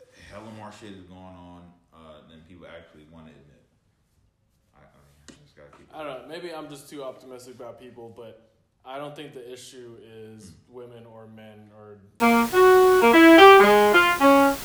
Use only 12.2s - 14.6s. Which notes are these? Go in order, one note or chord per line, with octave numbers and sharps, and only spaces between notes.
A#3
F#4
A#3
E4
G4
G#3
F4
C#4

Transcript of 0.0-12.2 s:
hella more shit is going on uh, than people actually want to admit. I, I, mean, I just gotta keep. I don't know. Maybe I'm just too optimistic about people, but I don't think the issue is women or men or